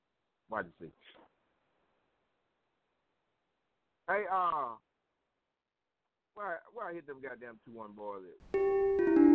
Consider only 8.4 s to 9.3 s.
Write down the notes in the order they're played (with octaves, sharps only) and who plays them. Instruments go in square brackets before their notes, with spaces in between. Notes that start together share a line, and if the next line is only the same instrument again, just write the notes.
[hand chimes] G4
F4
E4
D4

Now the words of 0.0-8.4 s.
Watch and see. Hey, uh, where where I hit them goddamn two one boys at?